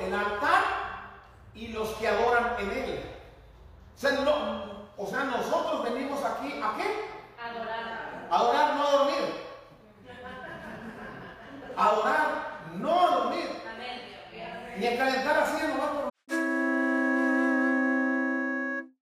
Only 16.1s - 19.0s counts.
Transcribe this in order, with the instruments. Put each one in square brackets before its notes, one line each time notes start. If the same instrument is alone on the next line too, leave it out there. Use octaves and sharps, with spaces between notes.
[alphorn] C4 [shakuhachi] E4 [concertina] C#5